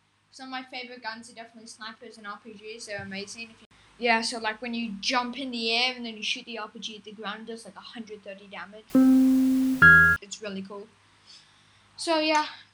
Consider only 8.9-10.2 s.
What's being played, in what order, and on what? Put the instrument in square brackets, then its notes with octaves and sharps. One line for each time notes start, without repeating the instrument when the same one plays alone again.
[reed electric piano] C4
E2 F6 G#6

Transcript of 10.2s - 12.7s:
It's really cool. So yeah,